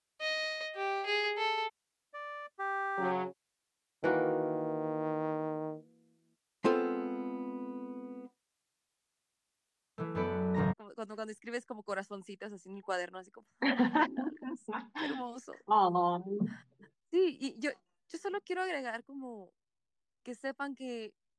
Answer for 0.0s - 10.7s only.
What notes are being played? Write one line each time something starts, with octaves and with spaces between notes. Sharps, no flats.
D#5
G4
G#4
A4
D5
G4
C#3 F#3
D#3 E3 A#3 F#4
G#3 B3 C4 F4 A4
E3 A3
F#2 B3 A4 D5 B5
G#1 C#2 D#3 A#5 A#6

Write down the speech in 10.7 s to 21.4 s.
Como cuando, cuando escribes como corazoncitos así en el cuaderno, así como, hermoso. Oh. Sí, y yo, yo solo quiero agregar como que sepan que